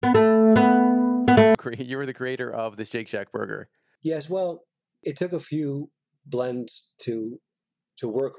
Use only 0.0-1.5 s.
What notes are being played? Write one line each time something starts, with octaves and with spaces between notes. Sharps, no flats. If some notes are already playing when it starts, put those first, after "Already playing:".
B3
A3
B3
B3
A3